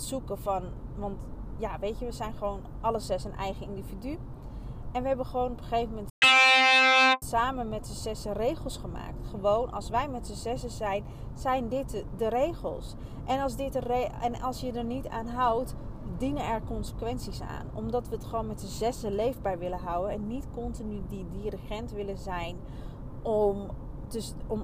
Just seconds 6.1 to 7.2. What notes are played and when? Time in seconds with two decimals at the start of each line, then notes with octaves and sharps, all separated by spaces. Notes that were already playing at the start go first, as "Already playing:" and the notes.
6.24 C4